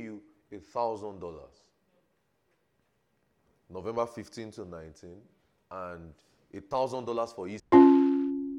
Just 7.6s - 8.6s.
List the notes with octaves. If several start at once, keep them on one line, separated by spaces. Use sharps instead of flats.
C#4 F4